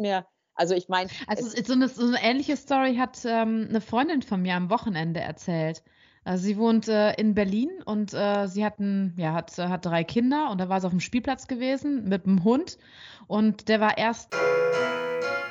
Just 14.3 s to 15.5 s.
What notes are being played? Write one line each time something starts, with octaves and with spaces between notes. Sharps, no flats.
C#3 E3 F4 G4
E3 A#3 B3 E4
C#4 F4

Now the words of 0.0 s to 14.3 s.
mir, also ich meine. Also so eine, so eine, ähnliche Story hat ähm, eine Freundin von mir am Wochenende erzählt. Also sie wohnt äh, in Berlin und äh, sie hatten, ja, hat, hat drei Kinder und da war sie auf dem Spielplatz gewesen mit einem Hund und der war erst